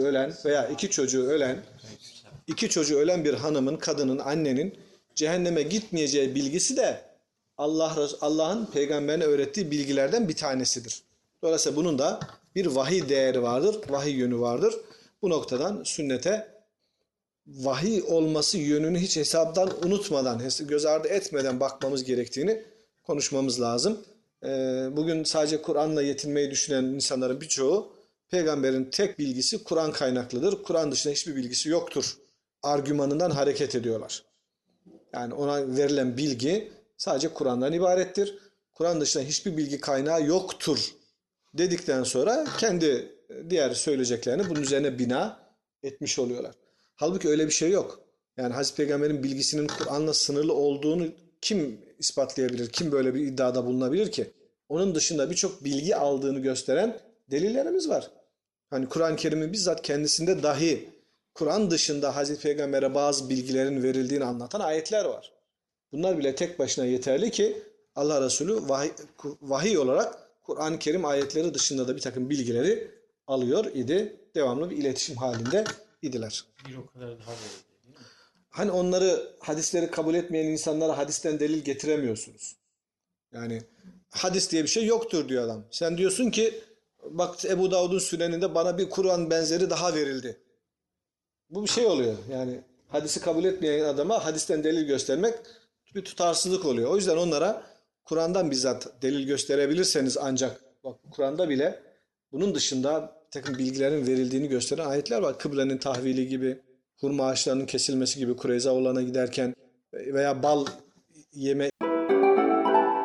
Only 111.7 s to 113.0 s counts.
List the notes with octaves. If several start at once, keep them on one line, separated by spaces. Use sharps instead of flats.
E4 B4
C#4 G4 B4 F#5
G5
C#4 E4 A4 F#5
C#4 E4 G4 B4 B5
A5